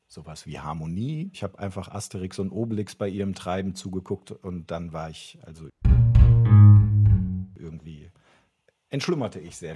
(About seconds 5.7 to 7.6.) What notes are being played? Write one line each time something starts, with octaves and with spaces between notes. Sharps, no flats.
A#2
A#2
G#2
G#2
F#2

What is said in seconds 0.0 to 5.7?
sowas wie Harmonie? Ich habe einfach Asterix und Obelix bei ihrem Treiben zugeguckt und dann war ich also